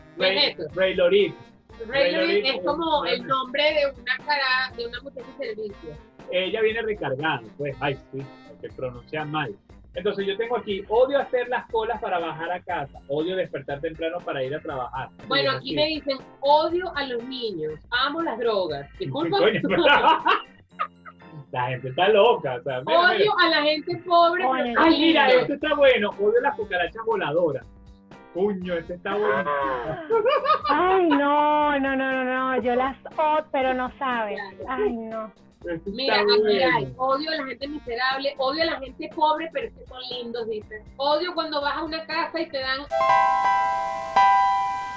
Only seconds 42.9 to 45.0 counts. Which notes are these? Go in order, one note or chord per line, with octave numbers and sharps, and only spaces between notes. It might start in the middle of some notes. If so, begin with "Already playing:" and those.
Already playing: E5 G5
C6
G5 B5
G5 B5
G5 B5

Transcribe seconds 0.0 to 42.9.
¿Qué es eso? Raylorit. Es es como el nombre de una cara, de una muchacha de servicio. ella viene recargada, pues, ay, sí, que pronuncia mal. Entonces yo tengo aquí, odio hacer las colas para bajar a casa, odio despertar temprano para ir a trabajar. Bueno, aquí sí. me dicen, odio a los niños, amo las drogas. Disculpa. La gente está loca, o sea, mira, mira. Odio a la gente pobre. Ay, mira, este está bueno, odio las cucarachas voladoras. Coño, este está bueno. Ay, no, no, no, no, no. Yo las odio, pero no saben. Ay, no. Este Mira, aquí hay, bueno. odio a la gente miserable, odio a la gente pobre, pero es que son lindos, dicen. Odio cuando vas a una casa y te dan